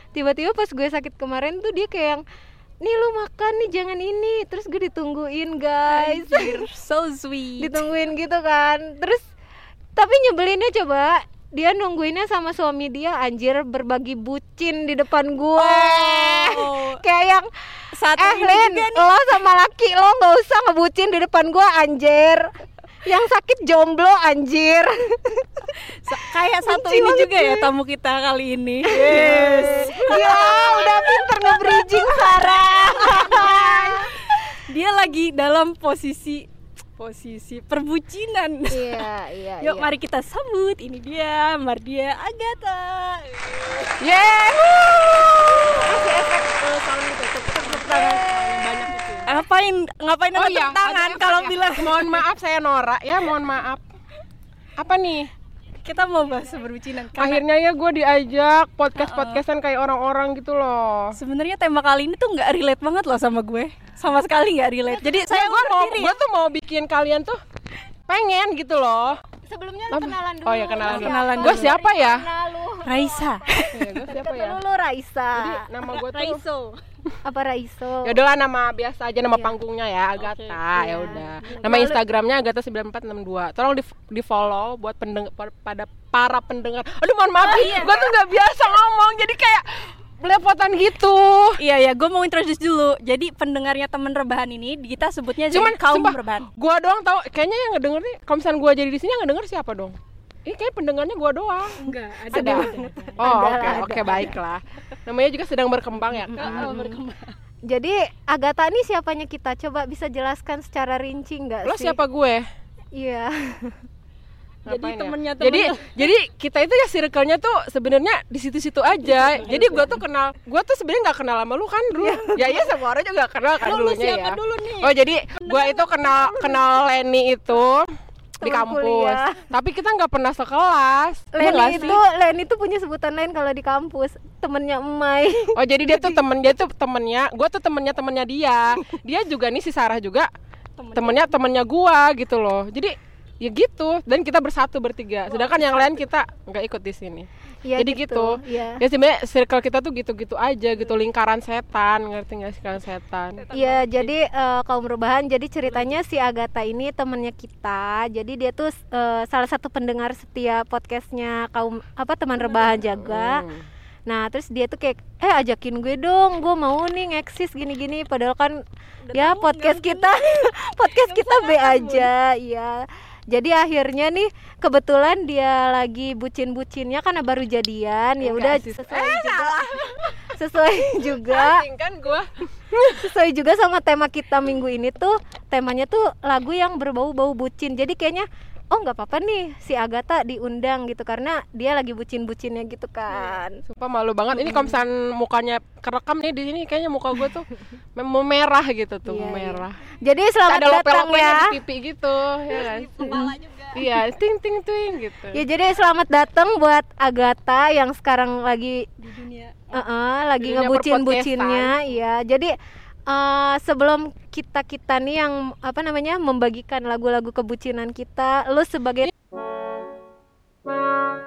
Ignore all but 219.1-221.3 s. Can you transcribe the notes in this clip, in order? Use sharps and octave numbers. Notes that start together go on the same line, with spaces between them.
F#3 A3 C#4
D3 F#3 C#4